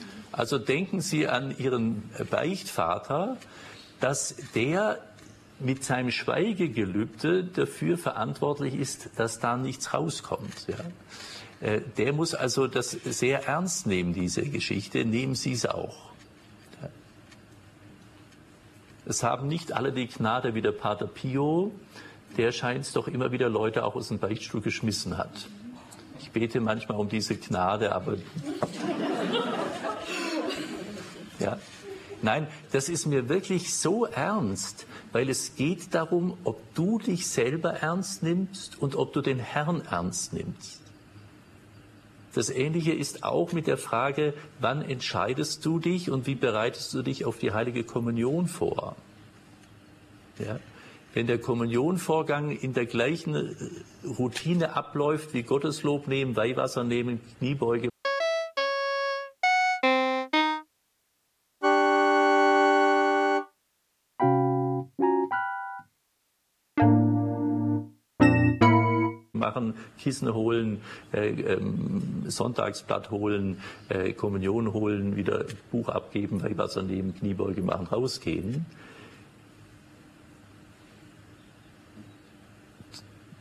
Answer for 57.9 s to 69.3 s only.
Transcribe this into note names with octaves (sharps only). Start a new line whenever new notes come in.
C#5
E5
C#5
F#5
C4
D#4
D4 G4 C#6 F#6
C3 C#4 F#4 F5 G5 B5
C#4 F4 F#4 G#5 A#5
G5 B5 F6 F#6
A2 A#3 D4
F2 A#2 C4 D4 A#6 E7
A2 A#3 E4 A#4 B5 C#7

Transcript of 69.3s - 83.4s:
machen, Kissen holen, äh, ähm, Sonntagsblatt holen, äh, Kommunion holen, wieder Buch abgeben, Weihwasser nehmen, Kniebeuge machen, rausgehen,